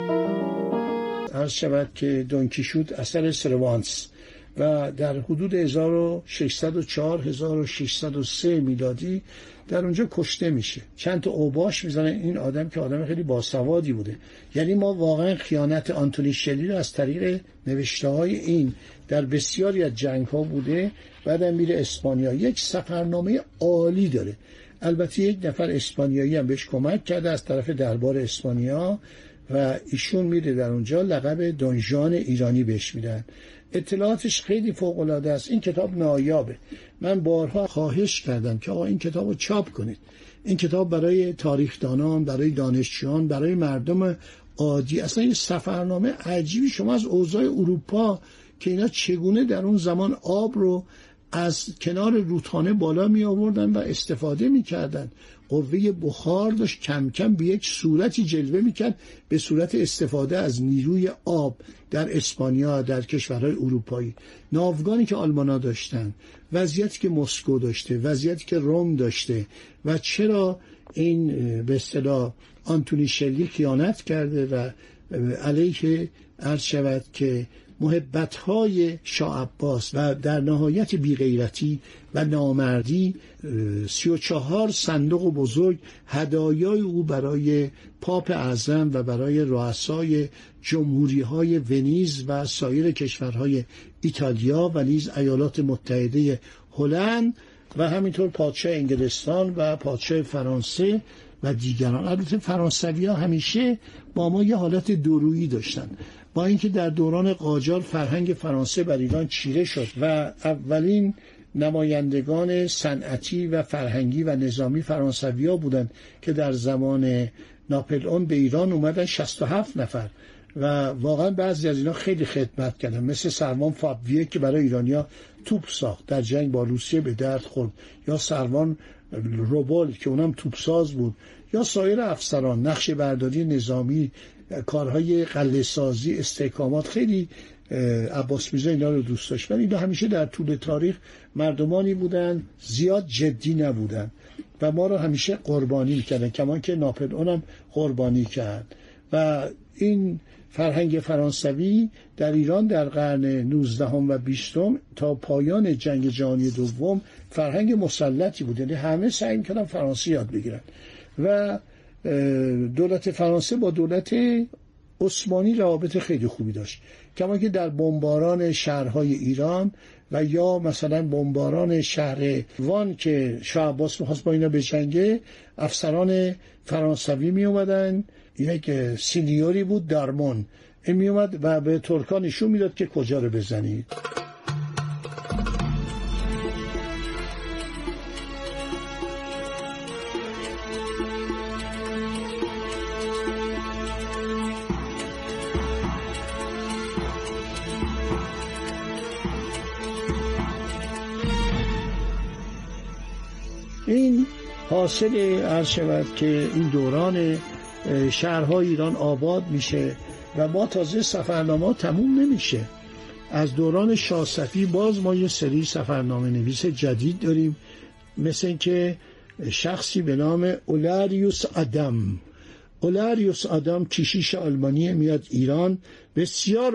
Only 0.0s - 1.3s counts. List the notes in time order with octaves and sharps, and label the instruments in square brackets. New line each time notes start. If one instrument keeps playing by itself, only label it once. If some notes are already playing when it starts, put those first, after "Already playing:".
Already playing: [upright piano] F3 [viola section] A#4
[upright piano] E4
G3
C#4
G3
[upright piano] A#3 [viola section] G#4
[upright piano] A#3